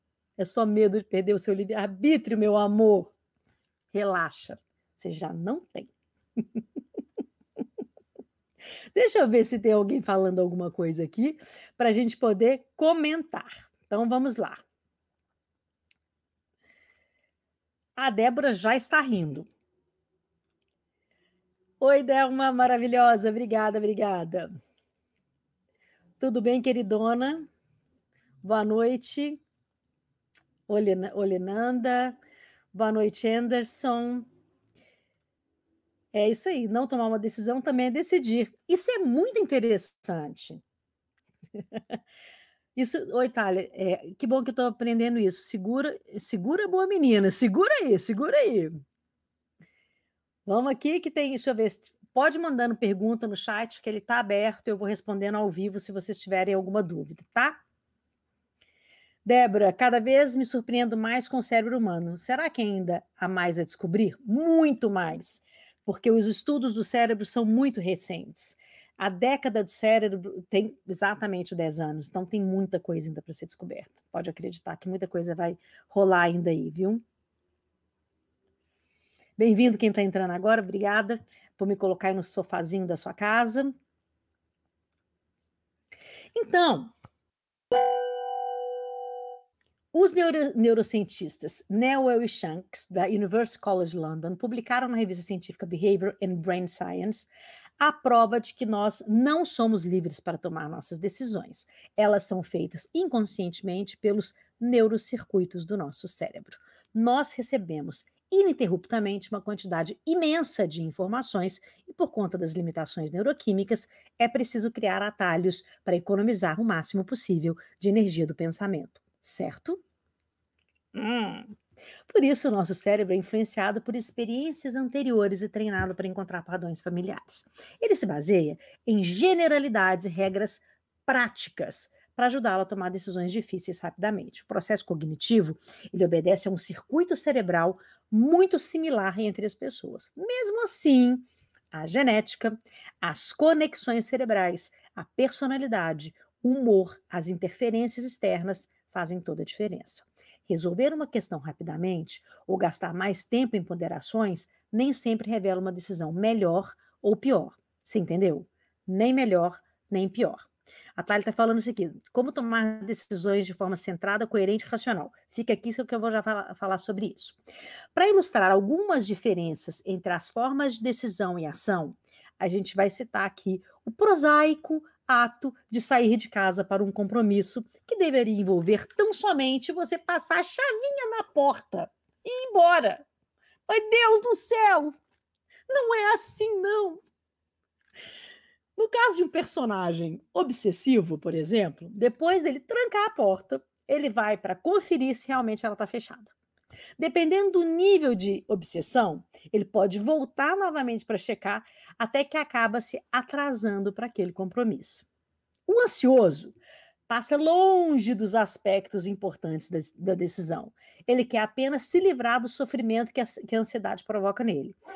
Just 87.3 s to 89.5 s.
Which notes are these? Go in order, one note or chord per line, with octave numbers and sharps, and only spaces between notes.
B4 F#5 G5